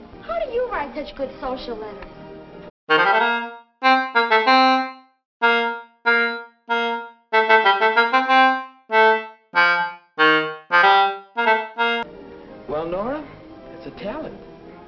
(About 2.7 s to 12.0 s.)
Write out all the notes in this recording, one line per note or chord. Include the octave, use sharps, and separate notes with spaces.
D#3
F3
G3
A3
A#3
C4
A#3
A3
C4
A#3
A#3
A#3
A3
A3
G3
A3
A#3
C4
C4
A3
F3
D#3
F3
G3
A#3
A3
A#3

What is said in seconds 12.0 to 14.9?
Well, Nora, it's a talent.